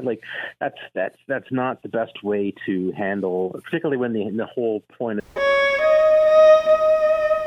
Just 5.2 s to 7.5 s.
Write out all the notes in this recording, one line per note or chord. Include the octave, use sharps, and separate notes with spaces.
C#5
D#5
D#5
D#5